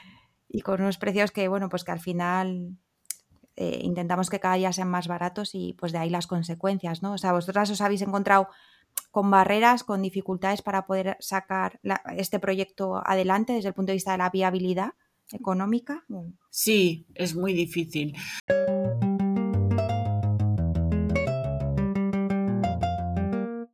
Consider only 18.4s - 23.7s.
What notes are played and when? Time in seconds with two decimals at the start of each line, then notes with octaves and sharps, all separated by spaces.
18.50 G3 C#5
18.67 G3
18.84 A#2
19.02 G3
19.19 G3
19.36 A#3
19.53 G2
19.71 A#3
19.78 E5
19.89 G#2 F5
20.05 G#2
20.23 G#2
20.39 G#2
20.58 E2
20.75 E2
20.92 G#3
21.09 E2
21.15 C#5
21.27 C3 E5
21.44 C#2
21.60 C#2
21.77 G3
21.95 G3
22.13 G3
22.30 G3
22.48 A#2
22.64 F2 F5
22.81 F2 F5
22.98 F2
23.17 G3
23.33 A#3